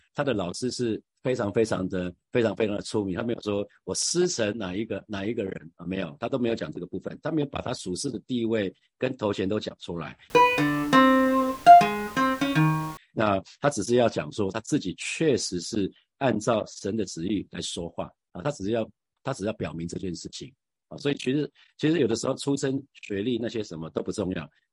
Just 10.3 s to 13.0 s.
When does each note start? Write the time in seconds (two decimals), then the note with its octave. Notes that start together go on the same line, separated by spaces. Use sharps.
10.35 B4
10.58 D3
10.93 C4
11.66 F5
11.81 G#3
12.17 C4
12.41 C#4
12.55 D#3